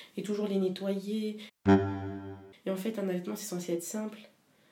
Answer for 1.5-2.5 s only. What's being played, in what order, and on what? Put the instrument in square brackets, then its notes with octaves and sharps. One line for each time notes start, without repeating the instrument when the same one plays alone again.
[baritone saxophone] G2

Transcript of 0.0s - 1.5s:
et toujours les nettoyer.